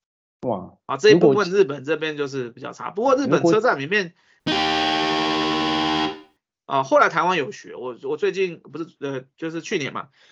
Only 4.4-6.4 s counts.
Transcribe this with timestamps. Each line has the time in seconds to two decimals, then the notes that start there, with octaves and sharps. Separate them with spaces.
4.47 D#4 G4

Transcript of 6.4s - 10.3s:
啊，后来台湾有学。我我最近不是呃，就是去年嘛，